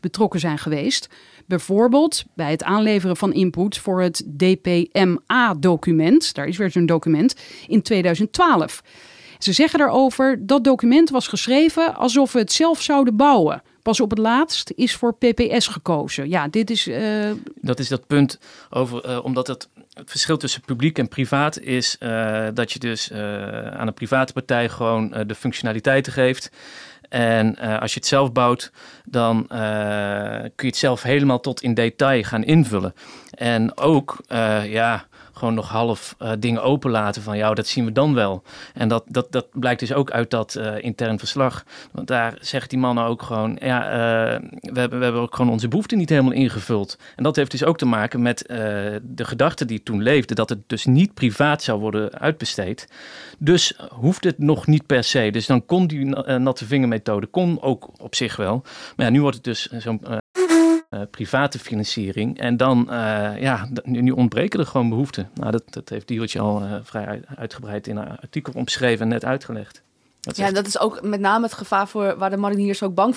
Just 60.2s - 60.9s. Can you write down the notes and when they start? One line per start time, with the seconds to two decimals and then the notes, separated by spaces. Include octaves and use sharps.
60.37 F#4
60.48 E4